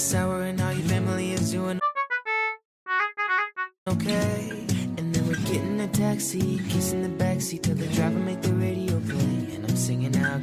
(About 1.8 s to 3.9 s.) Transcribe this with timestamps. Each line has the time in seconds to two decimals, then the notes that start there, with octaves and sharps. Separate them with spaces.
1.82 D5
1.96 C#5
2.11 B4
2.26 A4
2.88 F#4
2.99 G#4
3.18 G#4
3.28 F#4
3.38 G#4
3.57 F#4